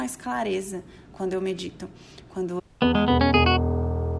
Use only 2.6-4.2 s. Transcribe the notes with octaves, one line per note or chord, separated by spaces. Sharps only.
E2 B3
G#3
E1 B3
C#4
E1 G#4
F#4